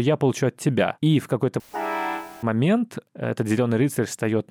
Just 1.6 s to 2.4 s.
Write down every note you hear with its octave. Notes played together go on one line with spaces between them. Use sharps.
G3 D4 E4 G#4 F#5 A#5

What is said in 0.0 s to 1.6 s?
я получу от тебя. И в какой-то